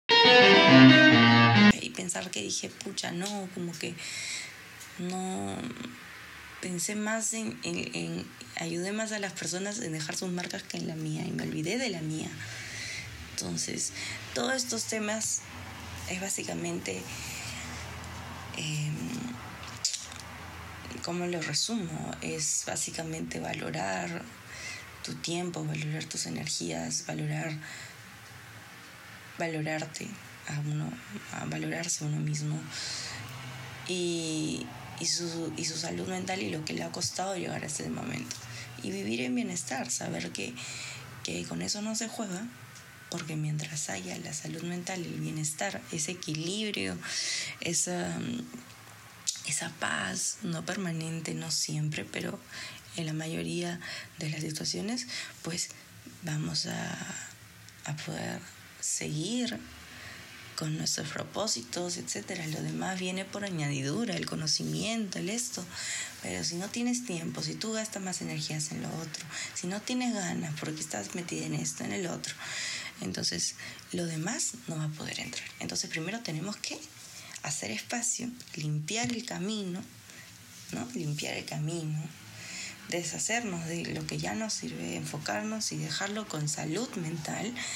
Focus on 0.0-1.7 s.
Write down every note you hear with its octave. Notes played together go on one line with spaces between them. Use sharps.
A#4
B3
G3
E4
C3
D#4
A#2
G#3